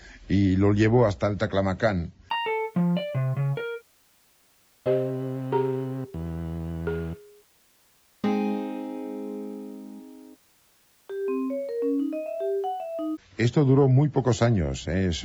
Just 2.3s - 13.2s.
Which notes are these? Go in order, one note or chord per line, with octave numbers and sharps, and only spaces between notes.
A#5
A4
F3
D5
C3
C#3
A#4
C3 G4 C5 D#5
G4 G#4 A#5
E2
G#4
G#3 C4 D#4 G#4
G4
C4
C#5
A#4
C#4
D#4
D#5
E5
G4
F#5
E5
D#4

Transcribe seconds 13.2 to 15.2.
Esto duró muy pocos años, ¿eh?